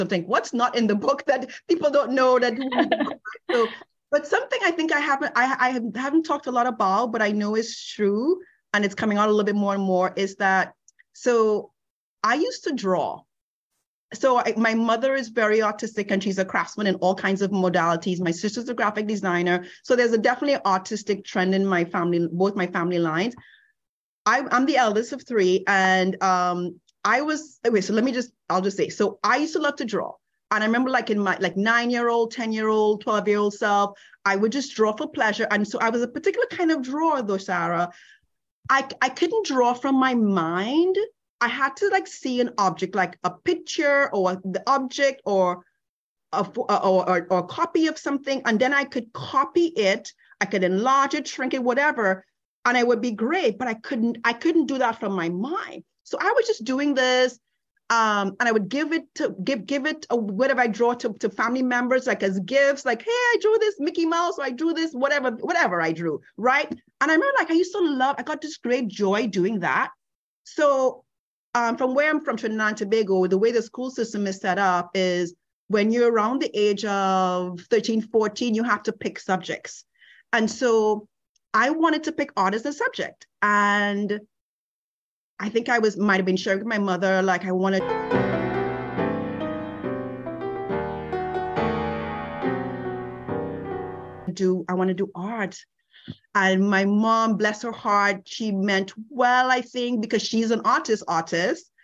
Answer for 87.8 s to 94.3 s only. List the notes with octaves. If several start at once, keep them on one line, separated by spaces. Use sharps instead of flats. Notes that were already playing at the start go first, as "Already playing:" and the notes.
Already playing: C2 C3 E3 B4 C5
A4
C2 B2 G3 C4 B4
E4
F#4
G4
G2 E3 A3 C4 G4
D#4
B2 G3 C4
E4
G4
G4
D#2 D#3 G3
F#4
F#4
E2 D#3 A3
B2 F#3 C4 G4
F#4
F#2 D#3 G3 B3
G4
F#4